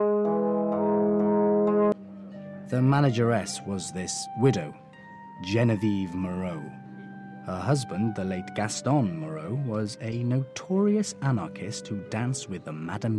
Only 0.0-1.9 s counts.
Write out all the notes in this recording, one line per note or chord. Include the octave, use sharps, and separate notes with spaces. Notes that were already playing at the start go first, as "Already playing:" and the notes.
Already playing: G#3
E3
G#2
G#2
G#3